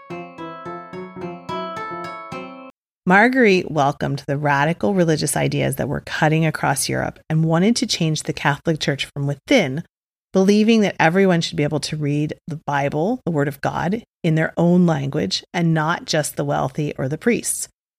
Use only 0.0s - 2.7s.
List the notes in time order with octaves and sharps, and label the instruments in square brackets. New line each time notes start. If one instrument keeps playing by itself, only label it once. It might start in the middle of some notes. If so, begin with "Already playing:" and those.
Already playing: [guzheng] C#5
[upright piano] F3 [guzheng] C4
[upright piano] E3 [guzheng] E4
[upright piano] F3 [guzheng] A4
[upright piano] F#3 [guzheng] C#5
[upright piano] F#3
[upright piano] F3 [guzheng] C4
[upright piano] F#3 [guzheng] E4
[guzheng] A4
[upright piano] F3
[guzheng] C#5
[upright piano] F#3 [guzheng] C4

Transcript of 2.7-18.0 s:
Marguerite welcomed the radical religious ideas that were cutting across Europe and wanted to change the Catholic Church from within believing that everyone should be able to read the Bible, the Word of God, in their own language and not just the wealthy or the priests.